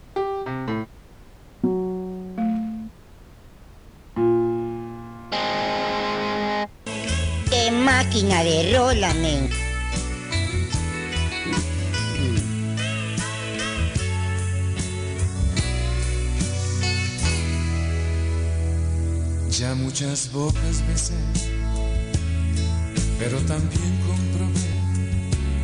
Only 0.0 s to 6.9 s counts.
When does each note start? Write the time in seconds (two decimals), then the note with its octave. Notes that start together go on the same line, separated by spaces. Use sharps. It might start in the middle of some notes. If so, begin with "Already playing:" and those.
0.16 G4
0.46 C3
0.68 A2
1.63 F#3
2.38 A3
4.16 A#2
5.32 G#3 C4